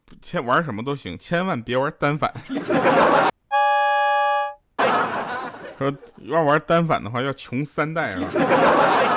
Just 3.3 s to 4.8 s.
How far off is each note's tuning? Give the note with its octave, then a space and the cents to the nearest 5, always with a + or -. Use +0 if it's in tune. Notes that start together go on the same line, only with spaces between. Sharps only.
D5 -20 G#5 +0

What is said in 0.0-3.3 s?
千玩什么都行，千万别玩单反。